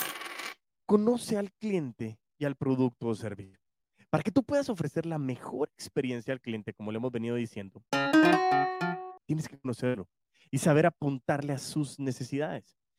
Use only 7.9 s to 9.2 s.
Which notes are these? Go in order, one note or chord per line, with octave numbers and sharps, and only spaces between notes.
C#3 C#4
D#4
F3 F4
F#4
C#3
F3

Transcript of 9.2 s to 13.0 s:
tienes que conocerlo y saber apuntarle a sus necesidades